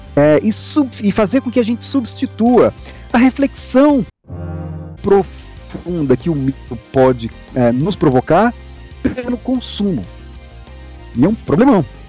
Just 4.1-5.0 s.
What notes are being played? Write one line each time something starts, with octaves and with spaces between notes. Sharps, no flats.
F2 D#3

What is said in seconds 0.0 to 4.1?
é, e, e fazer com que a gente substitua a reflexão